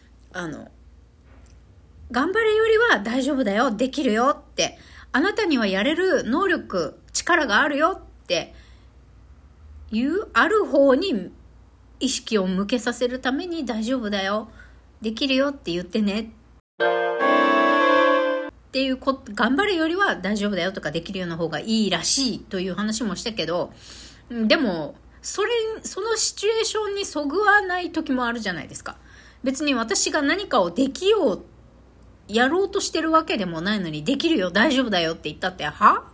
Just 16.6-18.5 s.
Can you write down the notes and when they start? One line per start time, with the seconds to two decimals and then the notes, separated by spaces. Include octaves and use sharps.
16.80 F3 A#4 D5 G6
17.19 G3 A3 C4 D4 E4 C#5
17.79 C5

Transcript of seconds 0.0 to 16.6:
あの、頑張れよりは大丈夫だよ。できるよって。あなたにはやれる能力、力があるよっていう、ある方に意識を向けさせるために大丈夫だよ。できるよって言ってね